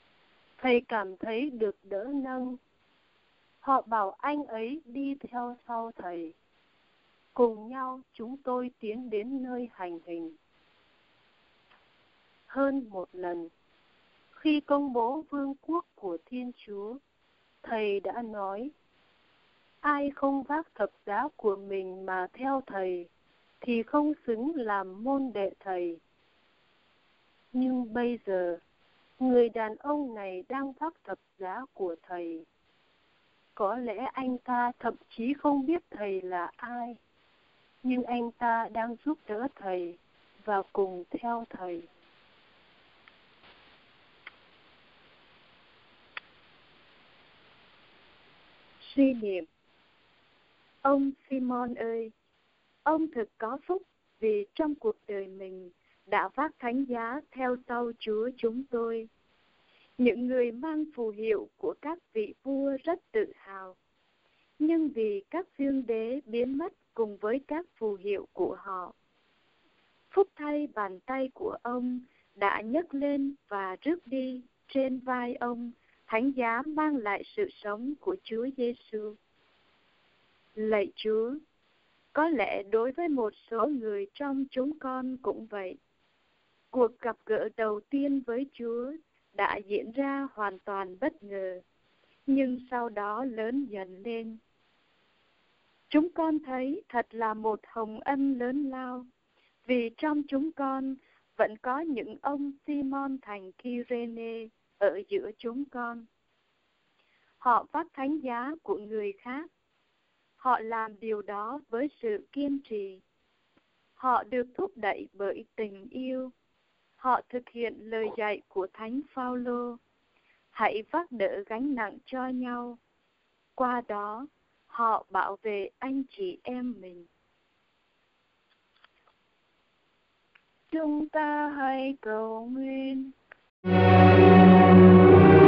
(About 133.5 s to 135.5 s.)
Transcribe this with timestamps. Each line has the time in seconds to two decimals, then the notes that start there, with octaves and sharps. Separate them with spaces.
133.63 G2 F#3 F#4
135.02 F#2 D#3 F#3 G4